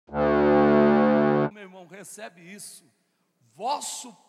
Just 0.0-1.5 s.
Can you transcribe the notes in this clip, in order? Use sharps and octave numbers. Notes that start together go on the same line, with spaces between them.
D2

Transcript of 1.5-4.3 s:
meu irmão, recebe isso, vosso